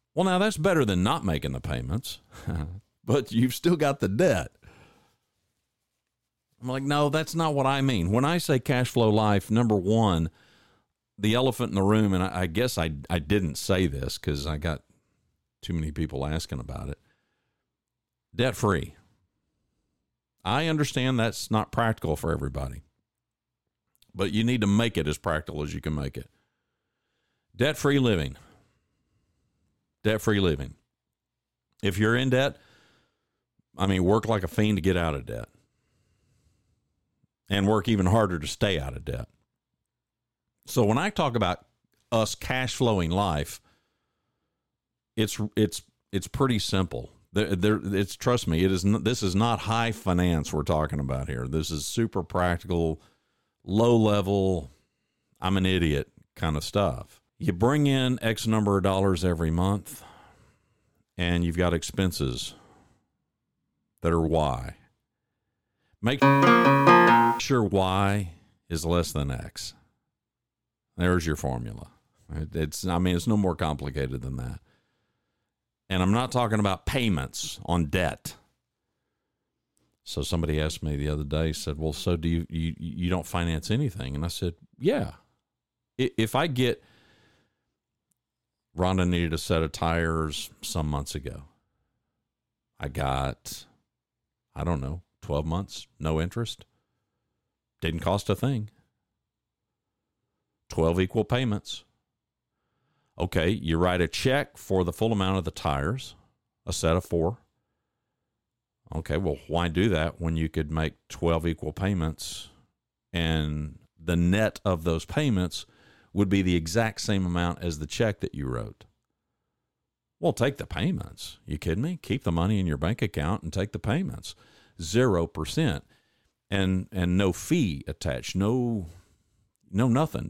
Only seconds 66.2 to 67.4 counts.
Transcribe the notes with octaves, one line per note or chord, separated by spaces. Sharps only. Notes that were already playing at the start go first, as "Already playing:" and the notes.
C#3
F3 A#3
C#3
F3 A#3
A#2